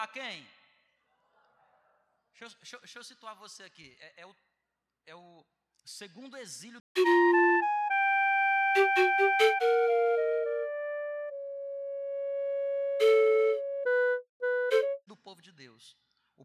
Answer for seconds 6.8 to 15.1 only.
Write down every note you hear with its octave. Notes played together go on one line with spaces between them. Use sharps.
F#4
F4 A#5
A5
G#5
G5
G4
F#4
G4
A4
A#4 F#5
F5
D#5
D5
C#5
A4
B4
B4
A4 C5
C#5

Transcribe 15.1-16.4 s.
do povo de Deus. O